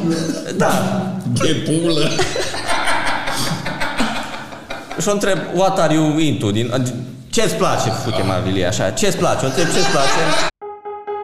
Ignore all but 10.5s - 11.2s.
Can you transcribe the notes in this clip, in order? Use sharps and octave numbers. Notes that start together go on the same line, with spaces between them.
G#4
G#4
G#4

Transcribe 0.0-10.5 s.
Da, De pulă. și o întreb, what are you into? Din, ce-ți place, fute Marvilie, așa, ce-ți place? O întreb, ce-ți place?